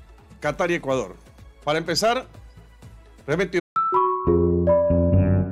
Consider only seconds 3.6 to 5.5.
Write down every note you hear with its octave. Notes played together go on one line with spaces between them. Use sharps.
E6
F#4 B5 C#6
F2 F4 G#4
D5 B5
F2
G1 F#2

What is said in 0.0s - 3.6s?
Qatar y Ecuador. Para empezar, realmente